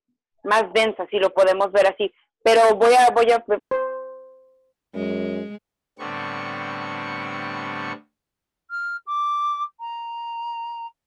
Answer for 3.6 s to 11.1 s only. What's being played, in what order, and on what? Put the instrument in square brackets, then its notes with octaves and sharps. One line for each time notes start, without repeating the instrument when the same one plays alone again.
[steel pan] C5
[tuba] F#2 [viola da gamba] G#3
[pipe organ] A2 D3 G3 B3 C4 C#6
[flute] F6
D6
A#5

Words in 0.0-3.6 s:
más densa, si lo podemos ver así pero voy a, voy a